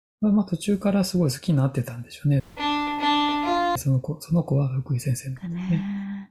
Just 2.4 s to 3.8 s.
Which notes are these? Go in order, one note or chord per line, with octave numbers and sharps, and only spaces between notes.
D4
D4
F4